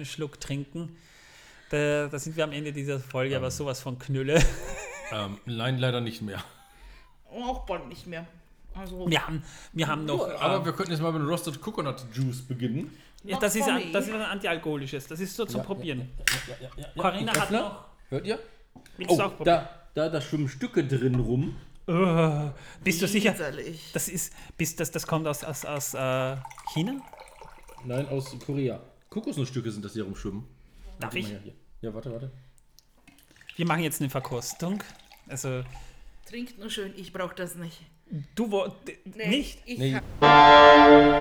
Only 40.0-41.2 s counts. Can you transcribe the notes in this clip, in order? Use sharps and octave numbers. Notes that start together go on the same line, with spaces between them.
D3 D4 A4 F5